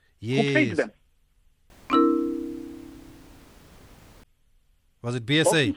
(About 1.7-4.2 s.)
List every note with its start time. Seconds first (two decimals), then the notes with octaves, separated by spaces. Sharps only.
1.90 C4 D4 E4 A#4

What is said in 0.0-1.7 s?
Yes. Who paid them?